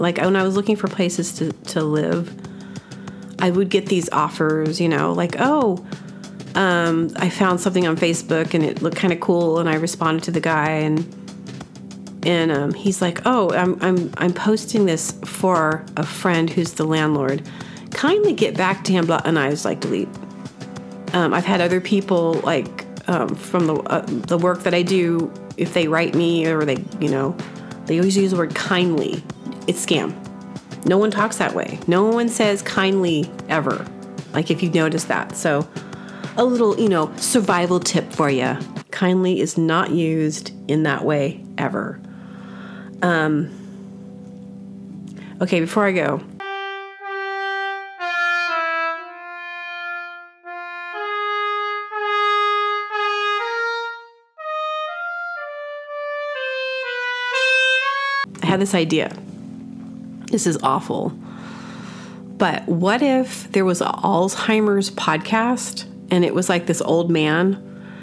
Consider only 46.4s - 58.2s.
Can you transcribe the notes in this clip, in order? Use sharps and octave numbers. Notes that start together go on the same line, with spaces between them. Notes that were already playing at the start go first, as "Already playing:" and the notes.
Already playing: G4
G4
F4
E4
F4
F4
G#4
G#4
G#4
A#4
D#5
F5
D5
D5
C5
B4
C5
C#5